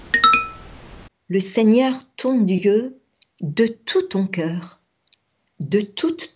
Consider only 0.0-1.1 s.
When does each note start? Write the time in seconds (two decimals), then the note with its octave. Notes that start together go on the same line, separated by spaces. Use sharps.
0.14 A#6
0.24 E6
0.33 D#7